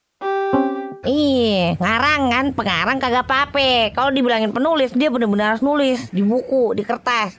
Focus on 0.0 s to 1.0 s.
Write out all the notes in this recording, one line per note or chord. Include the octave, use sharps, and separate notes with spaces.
G4
C4 C#4